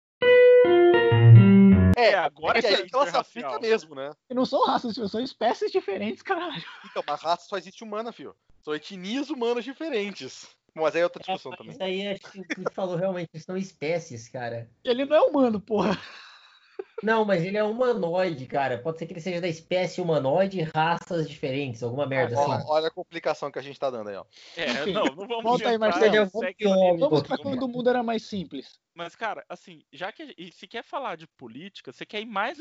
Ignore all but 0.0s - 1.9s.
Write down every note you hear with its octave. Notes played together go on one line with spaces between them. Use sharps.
B4
F4
A#4
A#2
G3
F#2